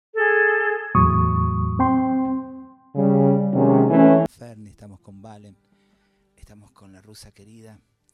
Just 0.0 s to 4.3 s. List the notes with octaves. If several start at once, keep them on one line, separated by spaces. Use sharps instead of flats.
G#4 A4
E2 A2 F#3 C#6 D#6
C4 G5 C6
C#3 G3
C3 D#3 F#3 G#3 C#4
E3 A3 C#4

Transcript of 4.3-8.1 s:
Ferni, estamos con Valen, estamos con la rusa querida,